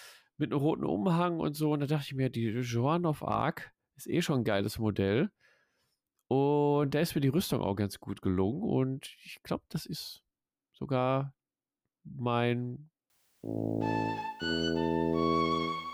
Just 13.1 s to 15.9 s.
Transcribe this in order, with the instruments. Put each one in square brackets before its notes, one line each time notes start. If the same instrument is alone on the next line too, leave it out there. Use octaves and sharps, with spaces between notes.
[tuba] A1
[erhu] A5
[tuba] E2 [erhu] F#6
[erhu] A5
C#6